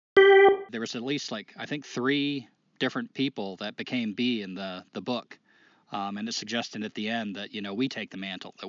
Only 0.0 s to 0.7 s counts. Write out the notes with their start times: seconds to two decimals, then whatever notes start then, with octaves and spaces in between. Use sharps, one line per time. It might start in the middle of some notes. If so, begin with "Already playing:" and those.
0.17 G4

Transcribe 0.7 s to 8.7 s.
there was at least like, I think, three different people that became B in the, the book. Um, and it's suggested at the end that, you know, we take the mantle, that